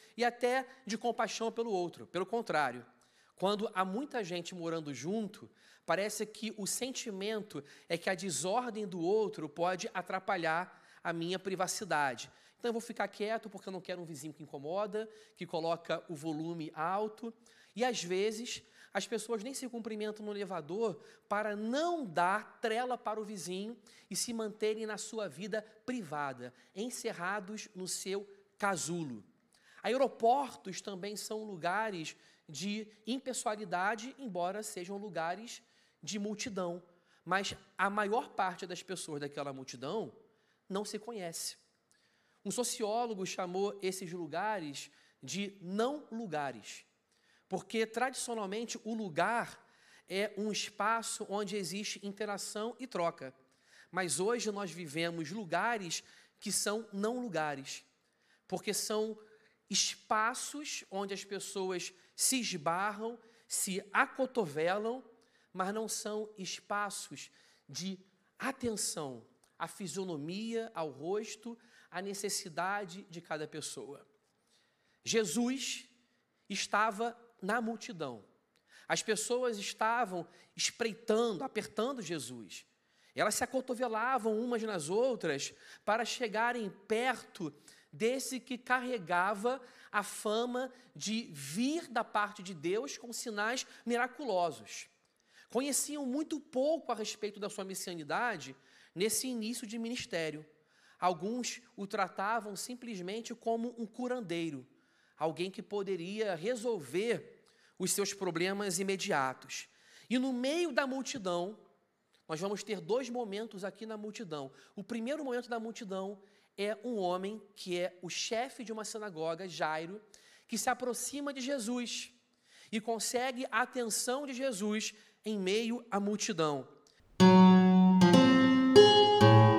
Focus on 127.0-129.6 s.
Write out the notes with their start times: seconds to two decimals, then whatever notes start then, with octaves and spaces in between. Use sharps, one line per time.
127.20 F#3
128.01 F3
128.13 C4
128.76 G#4
129.21 A2